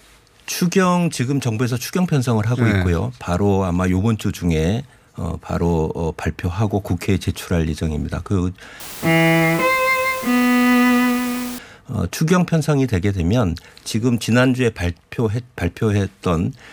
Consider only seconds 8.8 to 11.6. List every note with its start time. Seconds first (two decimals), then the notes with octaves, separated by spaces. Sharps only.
9.03 E3
9.61 C5
10.25 B3